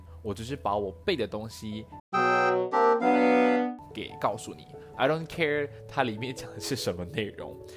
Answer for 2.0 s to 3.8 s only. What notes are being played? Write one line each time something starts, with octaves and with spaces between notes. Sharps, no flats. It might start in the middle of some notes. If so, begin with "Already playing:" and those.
B2 F#3 G#4 G5 E6
A#3 C4 D4 G4 A#4
F#3 B3 D4 F5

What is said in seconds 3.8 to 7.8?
给告诉你，I don't care 它里面讲的是什么内容，